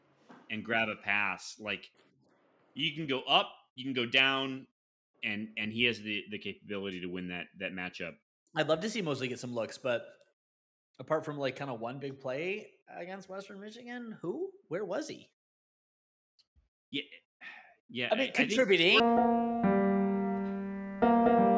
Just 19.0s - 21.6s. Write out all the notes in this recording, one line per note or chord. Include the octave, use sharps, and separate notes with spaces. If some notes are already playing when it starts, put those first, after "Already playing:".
Already playing: A#3
A#3
G3
A#3
A#3
G3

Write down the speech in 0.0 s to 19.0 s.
and grab a pass, like you can go up, you can go down, and and he has the the capability to win that that matchup. I'd love to see Mosley get some looks, but apart from like kind of one big play against Western Michigan, who? Where was he? Yeah, yeah. I mean, think contributing.